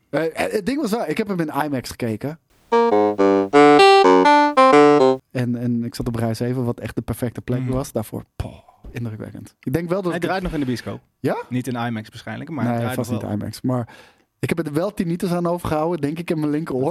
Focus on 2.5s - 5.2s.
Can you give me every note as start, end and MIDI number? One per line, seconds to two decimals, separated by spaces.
2.72 2.88 58
2.91 3.09 44
3.19 3.41 43
3.54 3.78 50
3.79 4.03 67
4.04 4.23 42
4.25 4.48 62
4.57 4.69 60
4.72 4.96 50
4.99 5.11 48